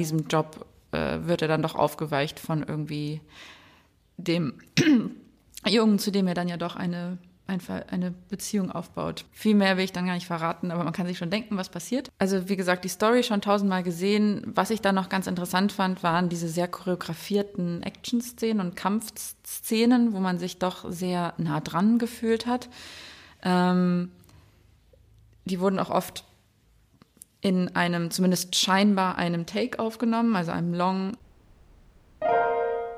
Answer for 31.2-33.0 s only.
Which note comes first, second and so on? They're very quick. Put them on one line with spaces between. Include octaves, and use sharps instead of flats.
D#5 F5 A#4 C5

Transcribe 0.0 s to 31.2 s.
diesem Job, äh, wird er dann doch aufgeweicht von irgendwie dem Jungen, zu dem er dann ja doch eine einfach eine Beziehung aufbaut. Viel mehr will ich dann gar nicht verraten, aber man kann sich schon denken, was passiert. Also wie gesagt, die Story schon tausendmal gesehen. Was ich dann noch ganz interessant fand, waren diese sehr choreografierten Action-Szenen und Kampfszenen, wo man sich doch sehr nah dran gefühlt hat. Ähm, die wurden auch oft in einem, zumindest scheinbar einem Take aufgenommen, also einem Long